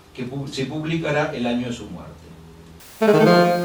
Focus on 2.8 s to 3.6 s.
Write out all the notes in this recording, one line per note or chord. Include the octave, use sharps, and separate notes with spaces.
A3
G#3
D#3
A3
F3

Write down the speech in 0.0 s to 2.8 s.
que se publicará el año de su muerte.